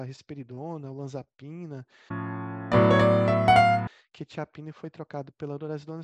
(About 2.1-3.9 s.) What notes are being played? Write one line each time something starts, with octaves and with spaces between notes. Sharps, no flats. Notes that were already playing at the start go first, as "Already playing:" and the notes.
Already playing: A2 F3 C#4
A2 F#3 B3 D5
C#5
D5
E5
F#5
F5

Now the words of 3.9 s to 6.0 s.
quetiapina e foi trocado pela lorazidona,